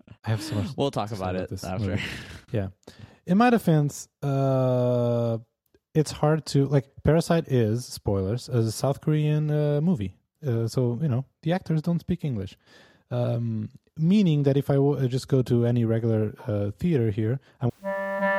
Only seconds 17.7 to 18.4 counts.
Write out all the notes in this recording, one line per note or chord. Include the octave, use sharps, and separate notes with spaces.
G3
G3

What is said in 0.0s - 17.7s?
I have so much. We'll talk to about about it this after. movie. In my defense, uh, it's hard to like. Parasite is spoilers a South Korean uh, movie, uh, so you know the actors don't speak English. Um, meaning that if I w- just go to any regular uh, theater here, I'm